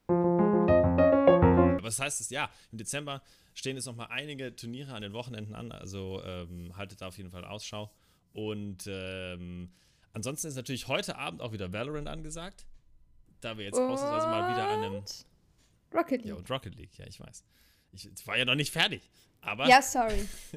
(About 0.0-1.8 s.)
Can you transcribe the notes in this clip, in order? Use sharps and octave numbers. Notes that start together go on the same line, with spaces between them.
F3
F3
G#3
F3
F2 D#5
F2
C#4 D#5
C#4
F3 C#5
F2 A#4
C#4 F4